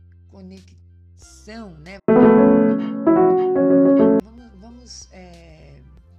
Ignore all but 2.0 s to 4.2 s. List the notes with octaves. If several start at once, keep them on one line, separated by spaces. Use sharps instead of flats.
A3
B3
A3
C#4
E4
F#4
C#4
C#4
C#4
A3